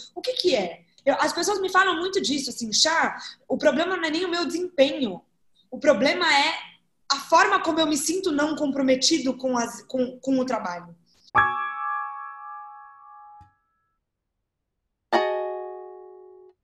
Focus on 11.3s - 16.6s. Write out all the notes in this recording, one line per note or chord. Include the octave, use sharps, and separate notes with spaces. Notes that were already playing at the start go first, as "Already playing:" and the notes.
G#5 C#6 D6 E6 G#6
F#4 G#4 D#5 A5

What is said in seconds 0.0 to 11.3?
O que, que é? Eu, as pessoas me falam muito disso, assim, chá, o problema não é nem o meu desempenho. O problema é a forma como eu me sinto não comprometido com, as, com, com o trabalho.